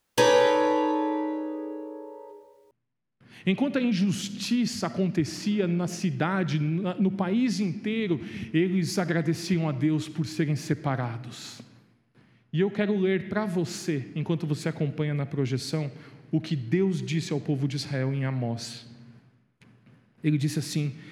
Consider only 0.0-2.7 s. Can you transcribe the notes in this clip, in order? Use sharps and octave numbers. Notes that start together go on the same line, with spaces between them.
D#4 G#4 A4 B4 C#5 D5